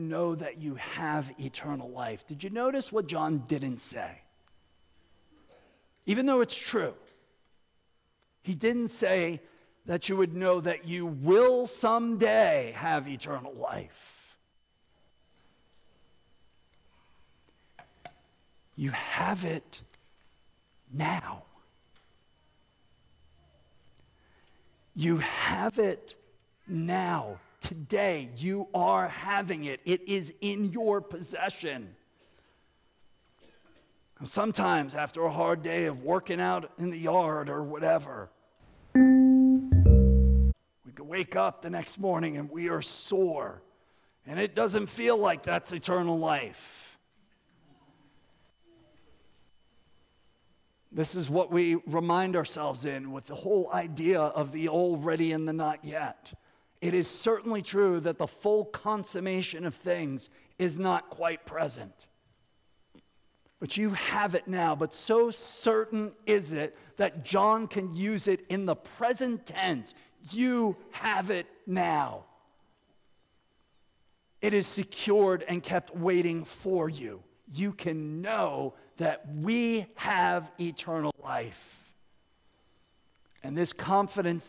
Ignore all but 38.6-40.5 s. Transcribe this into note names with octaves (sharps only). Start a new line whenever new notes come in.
C4
F2
C2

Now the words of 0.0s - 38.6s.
know that you have eternal life. Did you notice what John didn't say? Even though it's true, he didn't say that you would know that you will someday have eternal life. You have it now. You have it now. Today, you are having it. It is in your possession. Sometimes, after a hard day of working out in the yard or whatever,